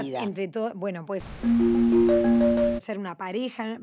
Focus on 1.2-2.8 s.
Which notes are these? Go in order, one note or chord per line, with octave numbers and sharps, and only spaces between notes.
A#3
F4
A#3
F4
D5
A#3
D5
D5